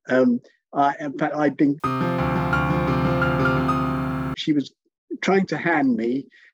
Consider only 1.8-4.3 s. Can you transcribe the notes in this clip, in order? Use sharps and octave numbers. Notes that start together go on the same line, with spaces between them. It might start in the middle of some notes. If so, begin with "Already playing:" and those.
C3 D#6
F3
D2
F3
D2 F6
F3
C3
F3
D2 F6
C3
F6
C3
D#6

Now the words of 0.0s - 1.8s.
um, I, in fact, I'd been.